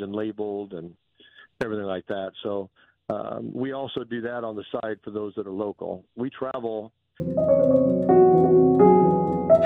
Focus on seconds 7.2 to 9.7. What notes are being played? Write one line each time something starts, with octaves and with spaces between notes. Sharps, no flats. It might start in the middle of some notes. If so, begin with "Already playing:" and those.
Already playing: E2 C3 F#3 C5
E2 D#5
C#5
C3 C5
C#5
F#3
E2 F#4
E2
F#4
C3
F#3 G#4
E2
E2
E5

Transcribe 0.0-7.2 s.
and labeled and everything like that. So um, we also do that on the side for those that are local. We travel